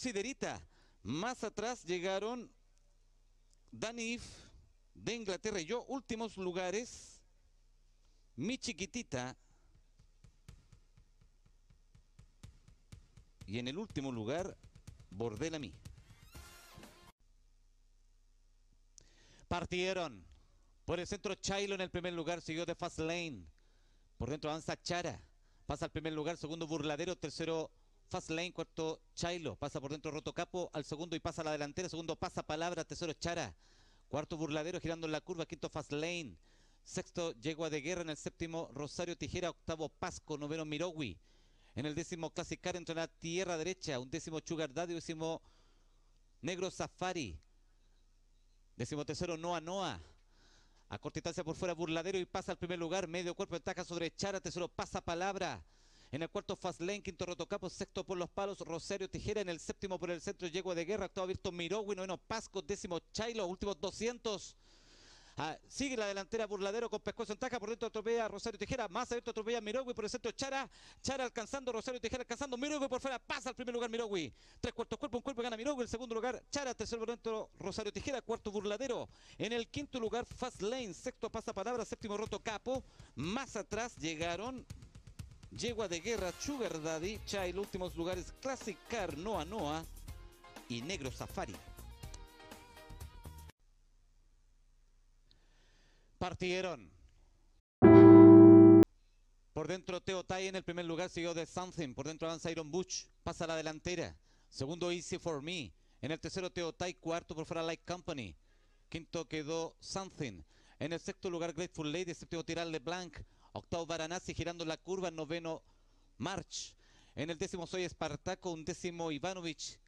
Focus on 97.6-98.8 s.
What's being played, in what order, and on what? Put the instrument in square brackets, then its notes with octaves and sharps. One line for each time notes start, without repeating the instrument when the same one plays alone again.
[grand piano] A2 G3 E4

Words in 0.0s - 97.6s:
Siderita. Más atrás llegaron Danif de Inglaterra y yo, últimos lugares, mi chiquitita. Y en el último lugar, Bordela mí. Partieron. Por el centro Chailo en el primer lugar, siguió de Fast Lane. Por dentro avanza Chara. Pasa al primer lugar, segundo Burladero, tercero Fast Lane, cuarto Chailo. Pasa por dentro Rotocapo al segundo y pasa a la delantera. Segundo pasa Palabra, tercero Chara. Cuarto Burladero girando en la curva, quinto Fast Lane. Sexto Yegua de Guerra en el séptimo Rosario Tijera, octavo Pasco, noveno Mirowi. En el décimo Clasicar entra la tierra derecha, un décimo Sugar Daddy, décimo Negro Safari. Décimo tercero Noa Noa. A corta distancia por fuera Burladero y pasa al primer lugar. Medio cuerpo ventaja sobre Chara. Tercero pasa Palabra. En el cuarto Fastlane, quinto Rotocapo, sexto por los palos, Rosario Tijera. En el séptimo por el centro, Yegua de Guerra, octavo abierto Mirogui, noveno Pasco, décimo Chailo, últimos 200. Ah, sigue la delantera Burladero con Pescozo en taja. Por dentro atropella Rosario Tijera. Más abierto atropella Mirogui. Por el centro Chara. Chara alcanzando Rosario Tijera alcanzando Mirogui por fuera. Pasa al primer lugar Mirogui. Tres cuartos cuerpo. Un cuerpo gana Mirogui. El segundo lugar Chara. Tercero por dentro Rosario Tijera. Cuarto Burladero. En el quinto lugar Fast Lane. Sexto pasa palabra. Séptimo Roto Capo. Más atrás llegaron Yegua de Guerra, Sugar Daddy, Child, últimos lugares Classic Car, Noa Noa y Negro Safari. Partieron.